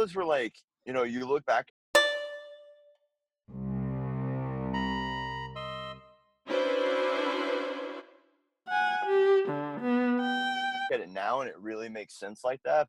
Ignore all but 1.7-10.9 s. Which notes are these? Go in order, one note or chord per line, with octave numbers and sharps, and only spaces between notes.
D5
C2
A#5 B5
D#5 C6 E6
C#4 D4 E4 F#4 B4 C5
F#5 G#5
G4
D3
B3
G5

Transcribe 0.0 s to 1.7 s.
those where like you know you look back